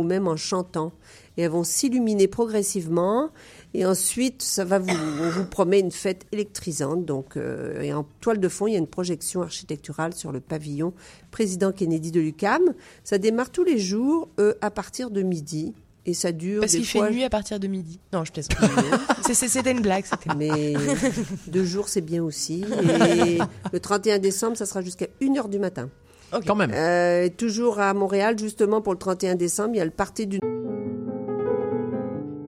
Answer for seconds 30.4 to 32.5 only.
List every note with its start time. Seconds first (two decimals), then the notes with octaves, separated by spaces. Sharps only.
30.42 B2 A4
30.64 G#3 C4
30.85 B2
31.07 G#3 C4
31.28 B2 G#4
31.39 G#4
31.46 B4
31.49 G#3 C4 A4
31.60 G#4
31.71 B2 A4
31.93 G#3 C4
32.14 D3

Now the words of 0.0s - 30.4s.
même en chantant. Et elles vont s'illuminer progressivement. Et ensuite, ça va vous, on vous promet une fête électrisante. Donc, euh, et en toile de fond, il y a une projection architecturale sur le pavillon président Kennedy de l'UCAM. Ça démarre tous les jours euh, à partir de midi. Et ça dure Parce qu'il fois... fait nuit à partir de midi. Non, je plaisante. C'était une blague. Mais deux jours, c'est bien aussi. Et le 31 décembre, ça sera jusqu'à 1h du matin. Quand même. Euh, toujours à Montréal, justement, pour le 31 décembre, il y a le Party du